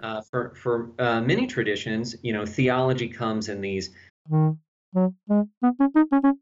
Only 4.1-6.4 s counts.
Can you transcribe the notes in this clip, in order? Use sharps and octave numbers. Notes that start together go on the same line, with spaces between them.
D#3
F#3
G#3
B3
C#4
D#4
C#4
C#4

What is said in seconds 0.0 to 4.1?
Uh, for for uh, many traditions, you know, theology comes in these